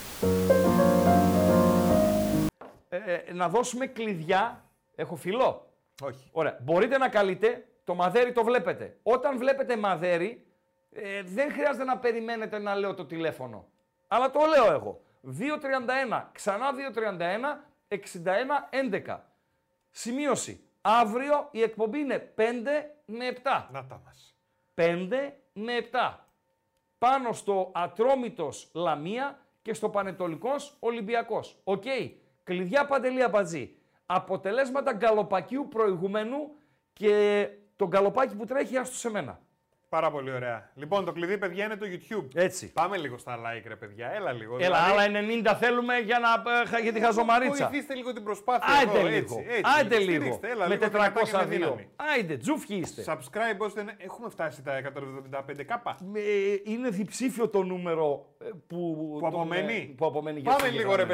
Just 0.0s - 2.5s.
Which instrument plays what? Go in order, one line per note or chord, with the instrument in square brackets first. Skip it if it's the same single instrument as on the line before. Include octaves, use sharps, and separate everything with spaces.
[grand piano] F#2 [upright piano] A#4
[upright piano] C5
[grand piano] F3 A#3 F4
[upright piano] C#5
[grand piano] F#2 [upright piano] F5
[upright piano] D#5
[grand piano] F3 A#3 F4
[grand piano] G#1 [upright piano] D#5
[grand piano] D#3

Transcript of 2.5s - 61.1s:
ε, ε, να δώσουμε κλειδιά; Έχω φιλό; Όχι. Ωραία. Μπορείτε να καλείτε. Το μαδέρι το βλέπετε. Όταν βλέπετε μαδέρι, ε, δεν χρειάζεται να περιμένετε να λέω το τηλέφωνο. Αλλά το λέω εγώ. 231, ξανά 231, 61, 11. Σημείωση. Αύριο η εκπομπή είναι 5 με 7. Να τα μας. 5 με 7. Πάνω στο Ατρόμητος Λαμία και στο Πανετολικός Ολυμπιακός. Οκ. Κλειδιά Παντελή Αμπατζή. Αποτελέσματα γκαλοπακίου προηγουμένου και το γκαλοπάκι που τρέχει άστο σε μένα. Πάρα πολύ ωραία. Λοιπόν, το κλειδί, παιδιά, είναι το YouTube. Έτσι. Πάμε λίγο στα like, ρε παιδιά. Έλα λίγο. Έλα, Δηλαδή, άλλα 90 θέλουμε για, να, ε, χα- για τη χαζομαρίτσα. Βοηθήστε λίγο την προσπάθεια. Άιντε εδώ, λίγο. Έτσι, έτσι, Άιντε λίγο. Στηρίξτε, Έλα, με λίγο δυνατά και με 402. δύναμη. Άιντε, τζούφιοι είστε. Subscribe ώστε να... Έχουμε φτάσει τα 175 κάπα. Ε, Είναι διψήφιο το νούμερο ε, που, Που τον, απομένει. ε, που απομένει για Πάμε τους λίγο ρε εγγεγραμμένους.